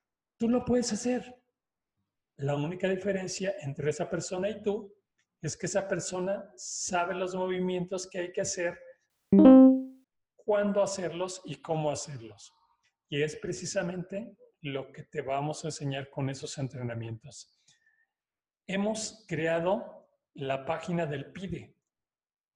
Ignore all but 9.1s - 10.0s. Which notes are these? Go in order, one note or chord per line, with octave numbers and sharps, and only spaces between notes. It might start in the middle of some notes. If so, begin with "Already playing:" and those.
G3
D#4
C4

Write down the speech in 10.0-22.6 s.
cuándo hacerlos y cómo hacerlos. Y es precisamente lo que te vamos a enseñar con esos entrenamientos. Hemos creado la página del PIDE.